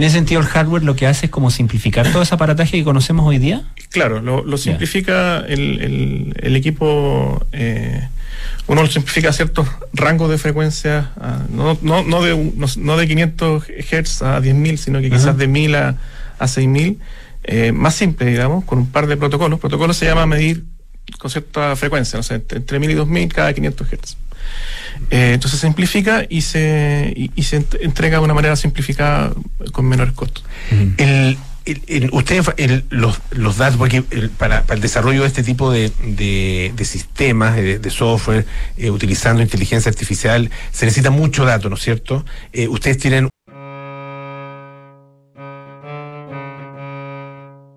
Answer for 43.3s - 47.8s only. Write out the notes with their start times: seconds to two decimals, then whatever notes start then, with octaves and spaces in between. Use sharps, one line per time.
43.52 C#3
45.37 C#3
45.82 D3
46.28 C#3
46.75 C#3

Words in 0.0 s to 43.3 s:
en ese sentido el hardware lo que hace es como simplificar todo ese aparataje que conocemos hoy día. Claro, lo, lo simplifica el, el- el equipo, eh, uno simplifica ciertos rangos de frecuencia, a- no, no, no, de, no, no de 500 Hz a 10.000, sino que quizás de 1.000 a, a 6.000, eh, más simple, digamos, con un par de protocolos. Protocolo se llama medir con cierta frecuencia, no sé, entre- entre 1.000 y 2.000 cada 500 Hz. Eh, entonces se simplifica y se, y, y se ent- entrega de una manera simplificada con menores costos. El, el- ustedes, los, los datos, para, para el desarrollo de este tipo de, de- sistemas, de, software, eh, utilizando inteligencia artificial, se necesita mucho dato, ¿no es cierto? Eh, ustedes tienen